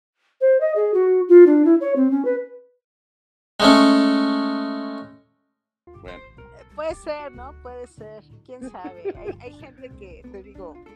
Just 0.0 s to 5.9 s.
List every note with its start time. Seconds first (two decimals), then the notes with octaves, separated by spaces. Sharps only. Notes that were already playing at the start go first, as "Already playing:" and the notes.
0.41 C5
0.61 D#5
0.76 G#4
0.94 F#4
1.28 F4
1.47 D4
1.65 E4
1.81 C#5
1.96 C4
2.11 C#4
2.25 B4
3.60 G#3 A3 C#4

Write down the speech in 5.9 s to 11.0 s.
Bueno. Eh, puede ser, ¿no? Puede ser. ¿Quién sabe? hay, hay gente que, te digo,